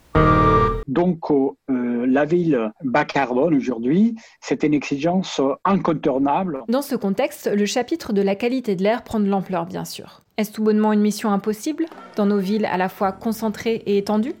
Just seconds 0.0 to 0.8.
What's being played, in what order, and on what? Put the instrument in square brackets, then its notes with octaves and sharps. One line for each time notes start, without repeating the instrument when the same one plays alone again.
[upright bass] E1 [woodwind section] D2 A4 D6 [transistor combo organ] G2 A#2 A#3 [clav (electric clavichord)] D#3